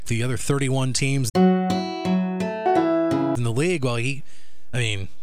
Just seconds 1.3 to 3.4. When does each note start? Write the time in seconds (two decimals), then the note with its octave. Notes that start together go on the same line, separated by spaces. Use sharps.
1.35 F#3 F#4
1.70 E4
2.05 F#3
2.40 A3
2.66 F#4
2.75 E3 E4
3.11 C#3